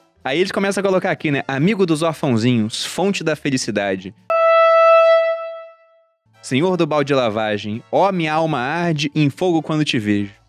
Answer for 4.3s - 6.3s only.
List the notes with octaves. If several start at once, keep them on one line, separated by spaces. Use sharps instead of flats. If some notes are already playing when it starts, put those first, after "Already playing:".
Already playing: E5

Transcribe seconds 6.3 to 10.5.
senhor do balde de lavagem, ó minha alma arde em fogo quando te vejo.